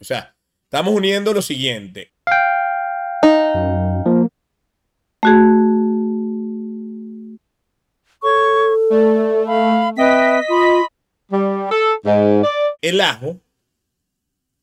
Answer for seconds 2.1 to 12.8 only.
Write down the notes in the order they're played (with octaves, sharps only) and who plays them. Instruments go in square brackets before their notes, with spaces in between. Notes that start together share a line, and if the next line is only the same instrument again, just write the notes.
[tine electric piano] F5 G5
[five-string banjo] D#4
[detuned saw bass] F#2
[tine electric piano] F3 [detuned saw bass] A#3
[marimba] A3 F#4 G#4
[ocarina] A4 [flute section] C#5 C#6
[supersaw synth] A3 [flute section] D5
[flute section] F5 B5
[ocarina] C4 [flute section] B4 E5 G5 [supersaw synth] D#5 B6
[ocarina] F4 [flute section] B5 C6
[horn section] G3
A4
G#2
D5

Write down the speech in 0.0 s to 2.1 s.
O sea, estamos uniendo lo siguiente: